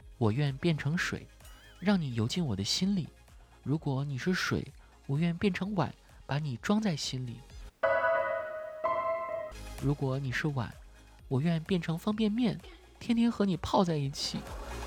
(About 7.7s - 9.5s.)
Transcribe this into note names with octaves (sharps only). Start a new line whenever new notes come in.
C#5 E5 B5 D#6 F#6
D#5
E5 C6
D#5